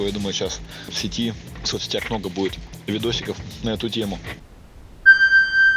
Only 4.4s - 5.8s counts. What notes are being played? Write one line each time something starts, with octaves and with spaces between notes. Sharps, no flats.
G6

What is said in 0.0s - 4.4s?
Я думаю, сейчас в сети, в соцсетях много будет видосиков на эту тему.